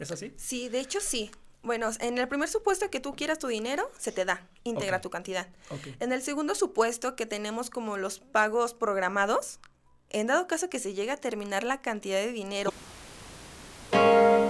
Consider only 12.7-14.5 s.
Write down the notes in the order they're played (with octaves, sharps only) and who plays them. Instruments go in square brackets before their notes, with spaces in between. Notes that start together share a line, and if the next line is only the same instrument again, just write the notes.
[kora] G#3 C#4 [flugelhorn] A#4 [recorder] F5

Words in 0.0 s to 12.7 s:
¿Es así? Sí, de hecho sí. Bueno, en el primer supuesto que tú quieras tu dinero, se te da, íntegra okay. tu cantidad. Okay. En el segundo supuesto que tenemos como los pagos programados, en dado caso que se llegue a terminar la cantidad de dinero.